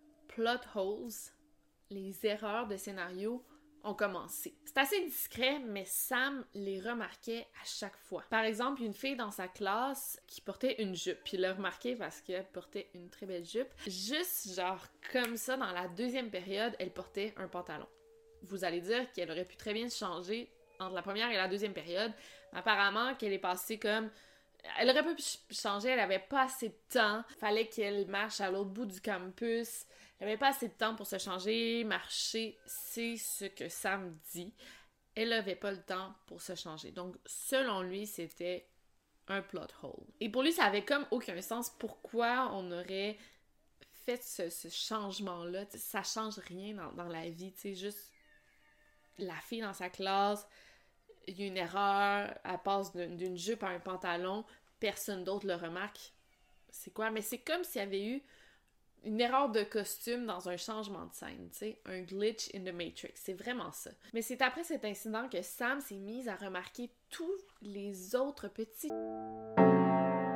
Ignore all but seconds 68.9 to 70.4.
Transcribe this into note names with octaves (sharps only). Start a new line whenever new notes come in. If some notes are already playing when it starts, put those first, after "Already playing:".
Already playing: A2
C3 F#3 A3 C#4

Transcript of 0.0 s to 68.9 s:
plot holes, les erreurs de scénario, commencé. C'est assez discret, mais Sam les remarquait à chaque fois. Par exemple, une fille dans sa classe qui portait une jupe, puis l'a remarqué parce qu'elle portait une très belle jupe. Juste genre comme ça, dans la deuxième période, elle portait un pantalon. Vous allez dire qu'elle aurait pu très bien changer entre la première et la deuxième période. Apparemment, qu'elle est passée comme elle aurait pu changer, elle avait pas assez de temps. Fallait qu'elle marche à l'autre bout du campus. Avait pas assez de temps pour se changer, marcher. C'est ce que Sam dit. Elle n'avait pas le temps pour se changer. Donc, selon lui, c'était un plot hole. Et pour lui, ça avait comme aucun sens. Pourquoi on aurait fait ce, changement-là? Ça change rien dans, dans la vie. Tu sais, juste la fille dans sa classe il y a une erreur, elle passe d'une jupe à un pantalon, personne d'autre le remarque. C'est quoi? Mais c'est comme s'il y avait eu une erreur de costume dans un changement de scène, tu sais, un glitch in the Matrix. C'est vraiment ça. Mais c'est après cet incident que Sam s'est mise à remarquer tous les autres petits